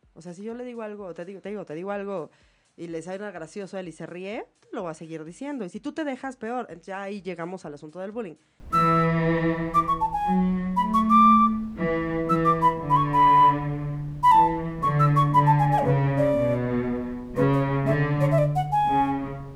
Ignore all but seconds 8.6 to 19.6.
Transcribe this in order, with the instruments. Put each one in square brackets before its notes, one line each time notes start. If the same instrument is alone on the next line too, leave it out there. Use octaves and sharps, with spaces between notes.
[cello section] E3 [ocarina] E6
[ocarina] D6
C#6
A5
G#5
[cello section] F#3
[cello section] A3 [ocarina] B5
[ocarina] C#6
D6
[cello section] E3
[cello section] E3 [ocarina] E6
[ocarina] D6
B5
[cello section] D3
[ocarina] B5
C#6
B5
B5
[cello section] E3 [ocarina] A5
[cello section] D3 [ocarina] C#6
[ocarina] E6
C#6
[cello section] D3 [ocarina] B5
[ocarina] A5
G#5
G#5
C#5
[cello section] C#3 [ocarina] B4
[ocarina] D5
[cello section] B2
[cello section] C#3 [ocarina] B4
[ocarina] C#5
[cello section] D3 [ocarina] E5
[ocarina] C#5
E5
D5
F#5
G#5
[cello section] C#3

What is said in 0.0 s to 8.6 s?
O sea, si yo le digo algo, te digo, te digo, te digo algo y le sale gracioso a él y se ríe, lo va a seguir diciendo. Y si tú te dejas, peor. Ya ahí llegamos al asunto del bullying.